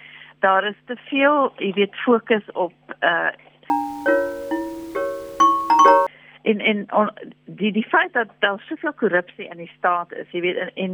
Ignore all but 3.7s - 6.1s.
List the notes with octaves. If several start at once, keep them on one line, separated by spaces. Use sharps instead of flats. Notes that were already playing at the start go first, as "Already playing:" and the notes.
Already playing: D4 A#5
F4 A#4 C#5
E4
G4 A#4 C#5
E4 C#6
A#5
C#6
G4 A#4 C#5 A#5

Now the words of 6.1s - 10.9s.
in in on, die die feit dat daar soveel korrupsie in die staat is, jy weet, en, en